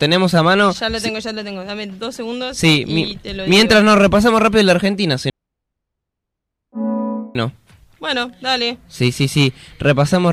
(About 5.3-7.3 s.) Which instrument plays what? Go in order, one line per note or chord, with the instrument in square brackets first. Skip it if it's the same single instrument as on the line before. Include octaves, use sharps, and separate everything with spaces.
[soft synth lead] A3 [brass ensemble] B3 C#4